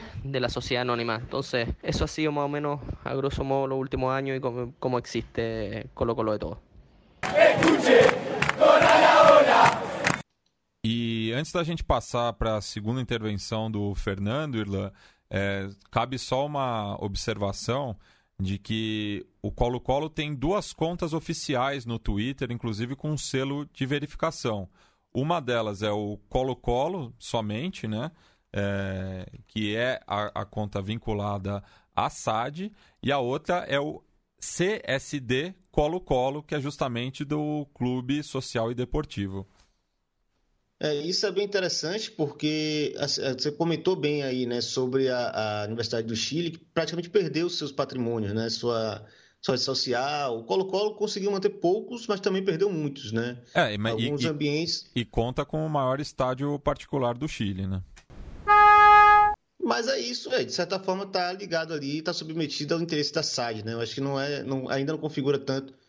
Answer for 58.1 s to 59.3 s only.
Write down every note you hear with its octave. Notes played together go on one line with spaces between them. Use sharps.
G#4 G#5